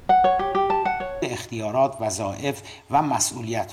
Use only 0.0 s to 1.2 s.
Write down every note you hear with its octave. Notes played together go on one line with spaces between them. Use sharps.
F#5
C#5
G4
G4
A5
F#5
C#5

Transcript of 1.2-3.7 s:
اختیارات وظایف و مسئولیت